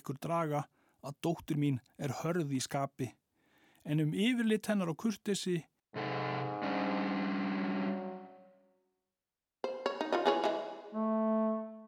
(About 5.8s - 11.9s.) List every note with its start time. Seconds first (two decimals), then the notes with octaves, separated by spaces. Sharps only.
5.96 G#2 C3 A4
6.63 G3 C#4 D4
7.54 F#3
9.64 C5
9.86 C#5
10.01 D#4
10.12 F4 C#5 D#5
10.26 E3 G#4 C#5
10.44 E3 G#3
10.93 A3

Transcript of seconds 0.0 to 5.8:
ykkur draga að dóttur mín er hörði í skapi en um yfirlit hennar og kurtesi